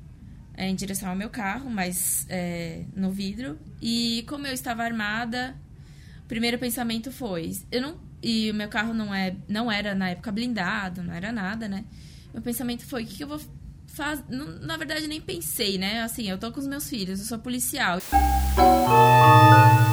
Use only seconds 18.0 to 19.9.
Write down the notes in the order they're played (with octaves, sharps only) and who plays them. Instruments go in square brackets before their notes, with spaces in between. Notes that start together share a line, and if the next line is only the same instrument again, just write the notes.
[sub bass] C2 [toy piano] D4 G5
[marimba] B3 E4 C#5 [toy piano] F#4 D5 F#5
[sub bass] B2 [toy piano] A#4 C#6 [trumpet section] D#5 A5
[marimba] A2 D#4
[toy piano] C5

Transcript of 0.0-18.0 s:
é, em direção ao meu carro, mas é, no vidro. E como eu estava armada, o primeiro pensamento foi... Eu não, e o meu carro não, é, não era, na época, blindado, não era nada, né? Meu pensamento foi, o que, que eu vou Faz, na verdade, nem pensei, né? Assim, eu tô com os meus filhos, eu sou policial.